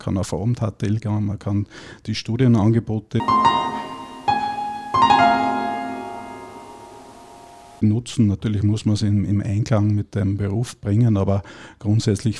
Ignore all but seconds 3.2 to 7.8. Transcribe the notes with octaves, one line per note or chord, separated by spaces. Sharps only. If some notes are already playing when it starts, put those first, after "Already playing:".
Already playing: A#5
C6
A#5
G#5
C6
A#5
G#5
F5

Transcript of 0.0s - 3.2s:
kann auf Abend-HTL gehen, man kann die Studienangebote